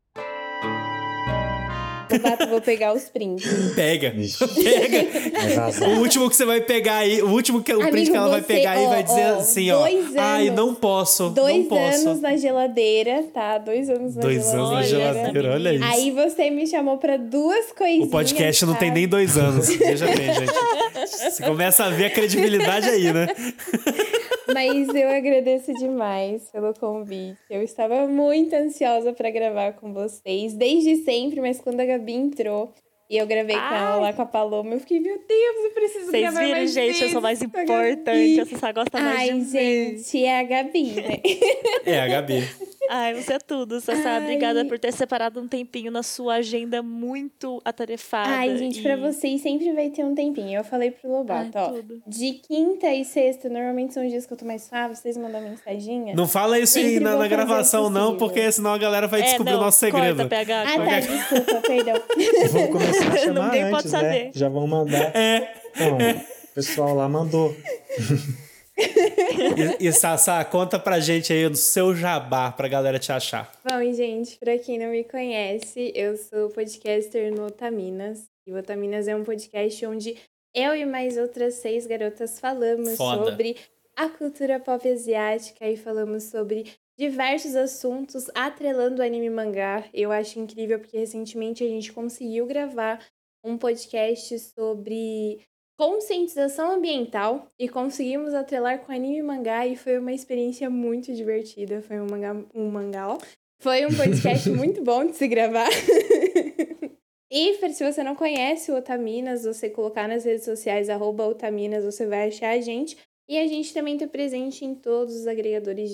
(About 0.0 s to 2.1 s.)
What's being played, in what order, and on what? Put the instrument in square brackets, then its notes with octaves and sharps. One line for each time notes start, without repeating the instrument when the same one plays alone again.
[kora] C4 D4 A4 [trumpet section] G5 B5
[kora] A2 D3 G#4
[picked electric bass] B1 [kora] G3 G#3 C#4
[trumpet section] D#4 F4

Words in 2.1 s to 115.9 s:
Vou pegar os prints. Pega. Pega. o último que você vai pegar aí, o último que o Amigo, print que ela você, vai pegar aí vai dizer ó, assim, ó. Anos, Ai, não posso. Dois não posso. anos na geladeira, tá? Dois anos na dois geladeira. Dois anos na geladeira, olha isso. Aí você me chamou pra duas coisinhas. O podcast não tem nem dois anos. Veja bem, gente. Você começa a ver a credibilidade aí, né? Mas eu agradeço demais pelo convite. Eu estava muito ansiosa para gravar com vocês, desde sempre, mas quando a Gabi entrou e eu gravei Ai. com ela lá com a Paloma, eu fiquei, meu Deus, eu preciso Vocês gravar viram, mais gente, eu sou mais importante, a Sassá gosta mais Ai, de gente, é a Gabi, né? É a Gabi. Ai, você é tudo, Sassá. Ai. Obrigada por ter separado um tempinho na sua agenda muito atarefada. Ai, gente, e... pra vocês sempre vai ter um tempinho. Eu falei pro Lobato, Ai, ó. Tudo. De quinta e sexta, normalmente são os dias que eu tô mais suave, vocês mandam mensaginha. Não fala isso aí na, na gravação, não, porque senão a galera vai é, descobrir não, o nosso segredo. Corta, PH, ah, tá, desculpa, perdão. Vou começar a chamar Ninguém antes, pode saber. Né? Já vão mandar. É. Bom, o pessoal lá mandou. e, e Sassá, conta pra gente aí o seu jabá pra galera te achar. Bom, gente, pra quem não me conhece, eu sou podcaster no Otaminas. E o Otaminas é um podcast onde eu e mais outras seis garotas falamos Foda. sobre a cultura pop asiática e falamos sobre diversos assuntos atrelando anime mangá. Eu acho incrível porque recentemente a gente conseguiu gravar um podcast sobre conscientização ambiental e conseguimos atrelar com anime e mangá e foi uma experiência muito divertida. Foi um mangá, um mangá, ó. Foi um podcast muito bom de se gravar. e se você não conhece o Otaminas, você colocar nas redes sociais arroba Otaminas, você vai achar a gente. E a gente também está presente em todos os agregadores